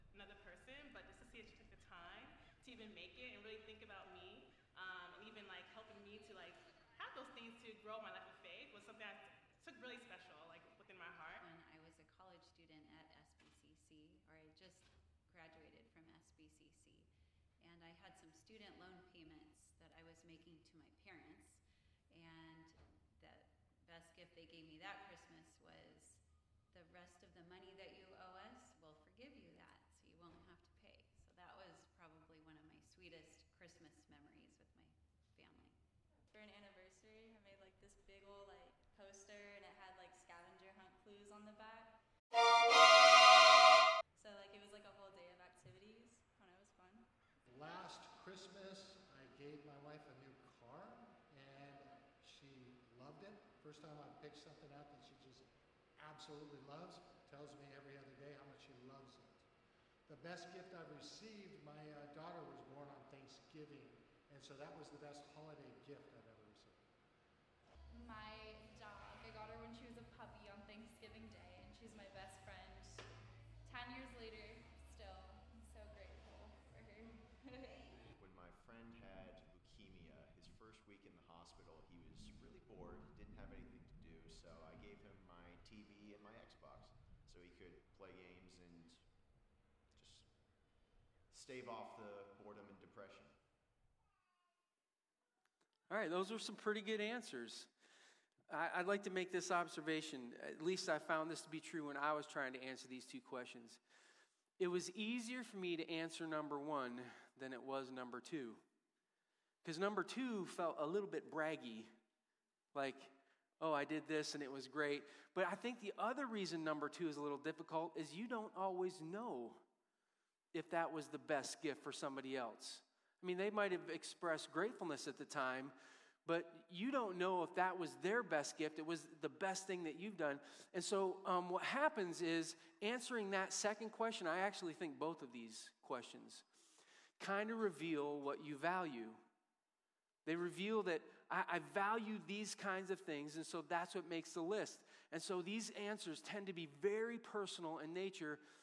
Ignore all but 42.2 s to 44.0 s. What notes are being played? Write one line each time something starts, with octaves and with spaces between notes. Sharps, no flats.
A#4 F5 D6
E5 F#5 C6 D6 D#6 F6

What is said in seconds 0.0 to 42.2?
another person, but just to see that you took the time to even make it and really think about me, um, and even like helping me to like have those things to grow my life of faith was something I took really special, like within my heart. When I was a college student at SBCC, or I just graduated from SBCC, and I had some student loan payments that I was making to my parents, and the best gift they gave me that Christmas was the rest of the money that you owe us, we'll forgive you that, so you won't have to pay. So that was probably one of my sweetest Christmas memories with my family for an anniversary, I made like this big old like poster and it had like scavenger hunt clues on the back.